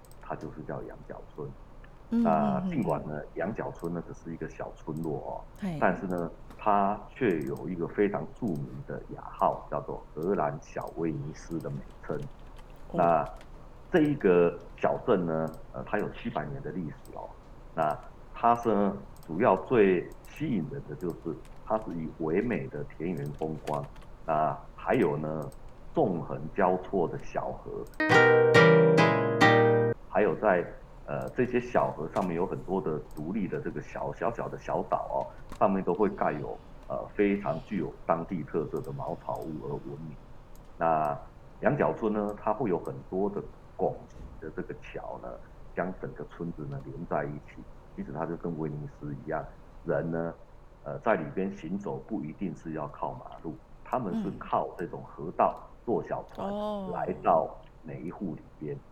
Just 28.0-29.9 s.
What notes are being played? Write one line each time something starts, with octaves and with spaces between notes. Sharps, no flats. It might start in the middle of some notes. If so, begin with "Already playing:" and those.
Already playing: D#4
B2 G#3 G4 A#4
C#3 E3 G3 G4 A#4
A#2 G#3 E4 G#4
A#2 G3 D#4 G4